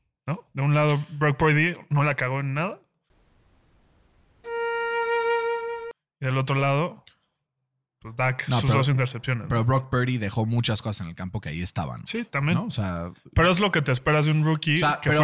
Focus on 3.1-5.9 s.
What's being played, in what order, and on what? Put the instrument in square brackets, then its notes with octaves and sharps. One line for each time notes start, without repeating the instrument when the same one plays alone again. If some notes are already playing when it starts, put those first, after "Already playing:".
[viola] A#4